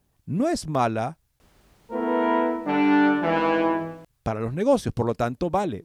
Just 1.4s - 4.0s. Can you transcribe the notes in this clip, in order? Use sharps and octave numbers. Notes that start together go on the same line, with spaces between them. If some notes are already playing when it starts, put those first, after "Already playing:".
A3 B3 E4 A#4 B4
D3 G3 D4
G#1 E3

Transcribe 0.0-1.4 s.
no es mala